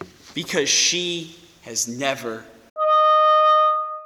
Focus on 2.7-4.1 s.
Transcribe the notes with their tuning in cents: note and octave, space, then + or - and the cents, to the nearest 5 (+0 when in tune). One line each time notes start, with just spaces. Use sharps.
D#5 -15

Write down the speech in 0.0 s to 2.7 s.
because she has never,